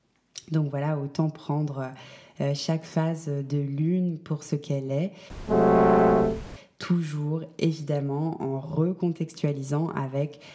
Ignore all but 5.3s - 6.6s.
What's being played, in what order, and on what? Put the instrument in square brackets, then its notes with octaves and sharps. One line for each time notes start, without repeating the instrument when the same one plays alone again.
[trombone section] C3 F#3 G#3 A3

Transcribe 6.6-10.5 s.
toujours évidemment en recontextualisant avec